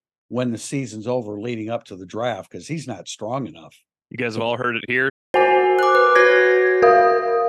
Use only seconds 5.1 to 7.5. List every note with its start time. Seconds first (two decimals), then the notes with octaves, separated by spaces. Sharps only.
5.34 F#4 A#4 C5 G#5
5.79 D6 F#6
5.95 B4
6.15 F#4 C#5 G#6 A#6
6.82 A#4 F5 D#6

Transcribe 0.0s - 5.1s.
when the season's over leading up to the draft because he's not strong enough. You guys have all heard it here.